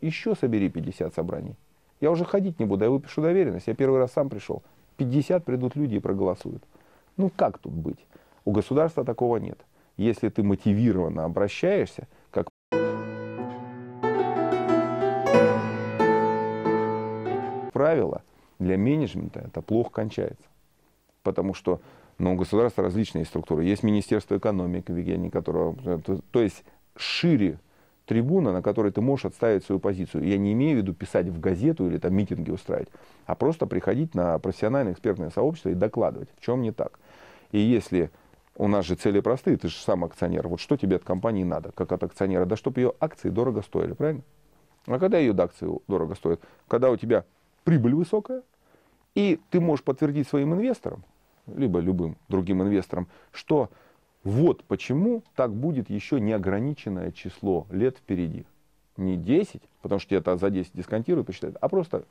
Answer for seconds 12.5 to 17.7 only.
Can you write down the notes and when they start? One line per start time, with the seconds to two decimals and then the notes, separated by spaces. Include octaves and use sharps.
12.72 A2 E3 B4
13.38 B2
14.03 B2 A4
14.14 G4
14.19 F#4
14.36 E4
14.52 F#4
14.68 B2 E4
15.01 G4
15.26 C#5
15.33 A2 E3 B4
15.99 A2 E3 A4
16.65 A2 E3 A4
17.26 F#4
17.30 B2 G4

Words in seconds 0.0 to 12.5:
еще собери 50 собраний. Я уже ходить не буду, я выпишу доверенность. Я первый раз сам пришел. 50 придут люди и проголосуют. Ну как тут быть? У государства такого нет. Если ты мотивированно обращаешься, как